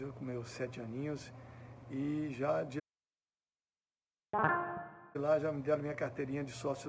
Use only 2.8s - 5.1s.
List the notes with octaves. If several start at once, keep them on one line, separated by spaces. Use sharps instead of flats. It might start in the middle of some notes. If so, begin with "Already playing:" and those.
G#3
A3
D#3
F4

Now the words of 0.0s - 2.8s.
eu com meus sete aninhos. E já de